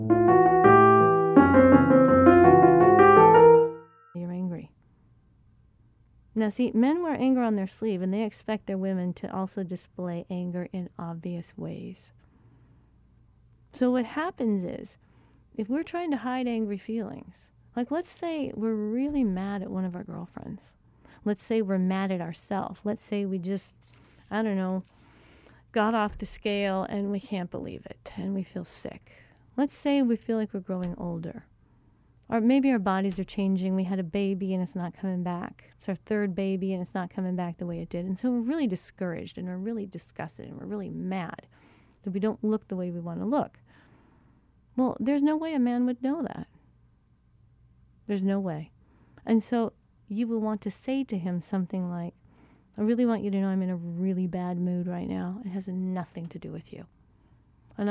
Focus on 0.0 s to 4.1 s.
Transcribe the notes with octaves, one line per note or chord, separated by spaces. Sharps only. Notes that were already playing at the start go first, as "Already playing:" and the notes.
Already playing: A2
F4
E3 F#4
F#4
A2 G4
E3
F#2 C#4
C4
C#3 E3 C#4
C4
F#2 C4
F4
C#3 E3 F#4
F4
G#2 F#4
G4
E3 A4
A#4